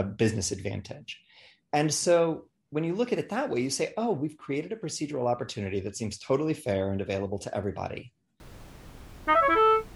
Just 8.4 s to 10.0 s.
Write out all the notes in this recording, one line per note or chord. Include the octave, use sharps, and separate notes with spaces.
D#4
E5
C#5
E4
A4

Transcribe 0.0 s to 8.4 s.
business advantage. And so when you look at it that way you say oh we've created a procedural opportunity that seems totally fair and available to everybody.